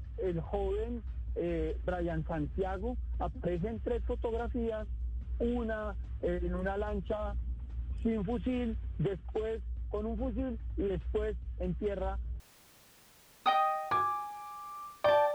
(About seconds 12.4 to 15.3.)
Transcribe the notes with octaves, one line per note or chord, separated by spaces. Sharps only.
D#5 G5 D#6
G#5 D6
D5 G5 A5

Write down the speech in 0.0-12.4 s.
el joven eh, Brian Santiago, aparecen tres fotografías, una en una lancha sin fusil, después con un fusil y después en tierra